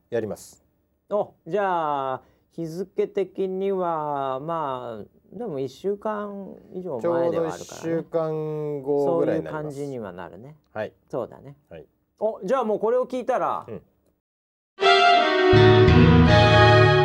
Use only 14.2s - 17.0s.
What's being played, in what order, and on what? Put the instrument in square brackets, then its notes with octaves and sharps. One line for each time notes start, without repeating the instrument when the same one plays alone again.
[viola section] G4 E5 F5
D#4 F#4
[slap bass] A2 D3
[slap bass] E2 A2 [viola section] A#3 B3
[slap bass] A2 D3 [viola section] F#4 D#5 G#5